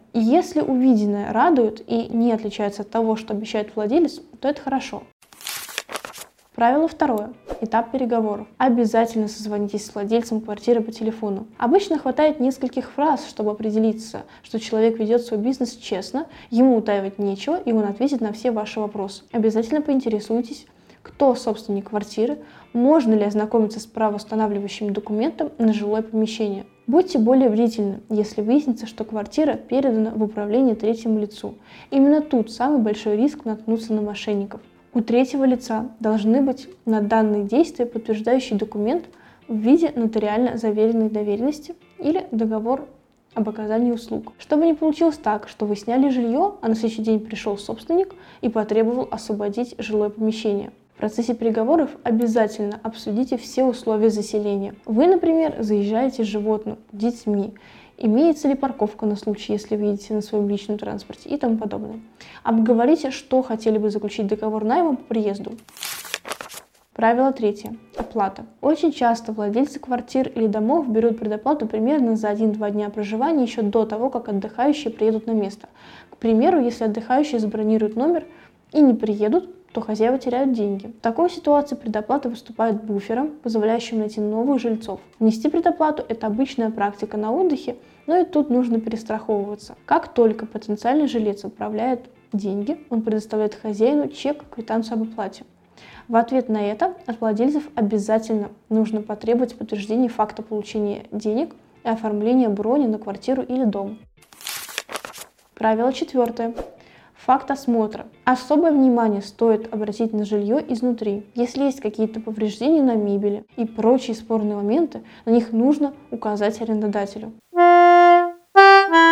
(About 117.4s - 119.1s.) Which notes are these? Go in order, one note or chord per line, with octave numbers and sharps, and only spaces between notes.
F4
G4
E4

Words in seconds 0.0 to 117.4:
И если увиденное радует и не отличается от того, что обещает владелец, то это хорошо. Правило второе. Этап переговоров. Обязательно созвонитесь с владельцем квартиры по телефону. Обычно хватает нескольких фраз, чтобы определиться, что человек ведет свой бизнес честно, ему утаивать нечего, и он ответит на все ваши вопросы. Обязательно поинтересуйтесь, кто собственник квартиры, можно ли ознакомиться с правоустанавливающим документом на жилое помещение. Будьте более бдительны, если выяснится, что квартира передана в управление третьему лицу. Именно тут самый большой риск наткнуться на мошенников. У третьего лица должны быть на данные действия подтверждающий документ в виде нотариально заверенной доверенности или договор об оказании услуг. Чтобы не получилось так, что вы сняли жилье, а на следующий день пришел собственник и потребовал освободить жилое помещение. В процессе переговоров обязательно обсудите все условия заселения. Вы, например, заезжаете с животным, детьми, имеется ли парковка на случай, если вы едете на своем личном транспорте и тому подобное. Обговорите, что хотели бы заключить договор найма по приезду. Правило третье. Оплата. Очень часто владельцы квартир или домов берут предоплату примерно за 1-2 дня проживания еще до того, как отдыхающие приедут на место. К примеру, если отдыхающие забронируют номер и не приедут, то хозяева теряют деньги. В такой ситуации предоплата выступает буфером, позволяющим найти новых жильцов. Внести предоплату– это обычная практика на отдыхе, но и тут нужно перестраховываться. Как только потенциальный жилец отправляет деньги, он предоставляет хозяину чек, квитанцию об оплате. В ответ на это от владельцев обязательно нужно потребовать подтверждения факта получения денег и оформления брони на квартиру или дом. Правило четвертое. Факт осмотра. Особое внимание стоит обратить на жилье изнутри. Если есть какие-то повреждения на мебели и прочие спорные моменты, на них нужно указать арендодателю.